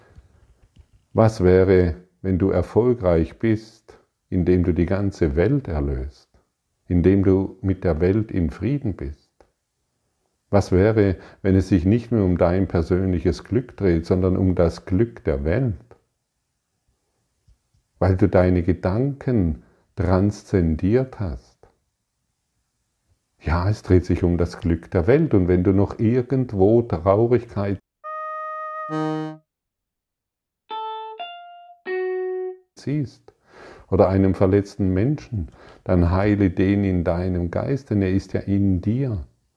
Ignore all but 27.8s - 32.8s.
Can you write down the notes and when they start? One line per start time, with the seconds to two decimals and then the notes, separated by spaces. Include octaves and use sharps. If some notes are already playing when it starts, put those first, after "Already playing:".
28.05 D#5
28.90 D#3
30.71 A4
31.20 F5
31.87 F#4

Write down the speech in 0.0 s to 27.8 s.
Was wäre, wenn du erfolgreich bist, indem du die ganze Welt erlöst, indem du mit der Welt in Frieden bist? Was wäre, wenn es sich nicht mehr um dein persönliches Glück dreht, sondern um das Glück der Welt? Weil du deine Gedanken transzendiert hast. Ja, es dreht sich um das Glück der Welt und wenn du noch irgendwo Traurigkeit